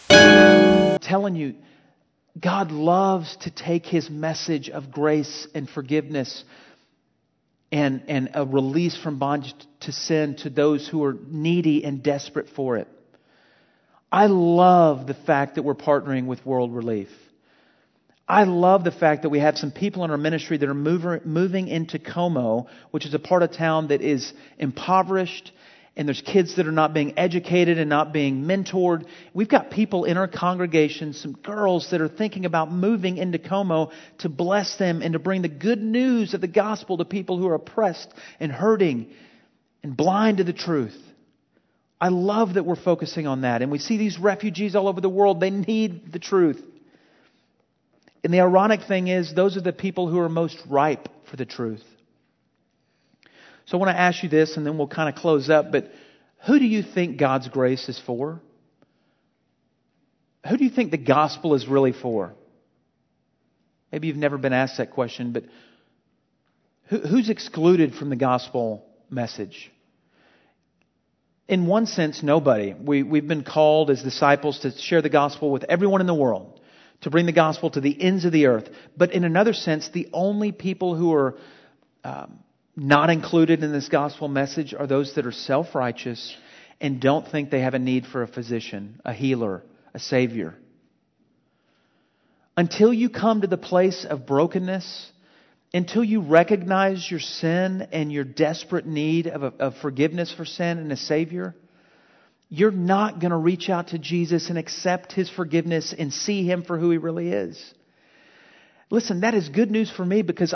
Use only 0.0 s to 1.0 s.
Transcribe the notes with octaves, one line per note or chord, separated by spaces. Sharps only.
D#3 F#3 G#3 D5 F#5 G#5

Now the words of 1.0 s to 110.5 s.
telling you, God loves to take his message of grace and forgiveness and, and a release from bondage to sin to those who are needy and desperate for it. I love the fact that we're partnering with World Relief. I love the fact that we have some people in our ministry that are mover, moving into Como, which is a part of town that is impoverished, and there's kids that are not being educated and not being mentored. We've got people in our congregation, some girls that are thinking about moving into Como to bless them and to bring the good news of the gospel to people who are oppressed and hurting and blind to the truth. I love that we're focusing on that. And we see these refugees all over the world. They need the truth. And the ironic thing is, those are the people who are most ripe for the truth. So I want to ask you this, and then we'll kind of close up. But who do you think God's grace is for? Who do you think the gospel is really for? Maybe you've never been asked that question, but who, who's excluded from the gospel message? In one sense, nobody. We, we've been called as disciples to share the gospel with everyone in the world, to bring the gospel to the ends of the earth. But in another sense, the only people who are um, not included in this gospel message are those that are self righteous and don't think they have a need for a physician, a healer, a savior. Until you come to the place of brokenness until you recognize your sin and your desperate need of, a, of forgiveness for sin and a Savior, you're not going to reach out to Jesus and accept His forgiveness and see Him for who He really is. Listen, that is good news for me because